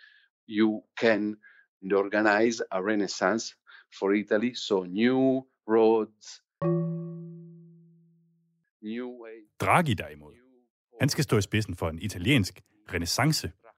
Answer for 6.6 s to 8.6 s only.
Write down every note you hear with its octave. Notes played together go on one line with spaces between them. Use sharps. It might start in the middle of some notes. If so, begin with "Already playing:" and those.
E3 F4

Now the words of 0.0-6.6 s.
you can organize a renaissance for Italy. So new roads,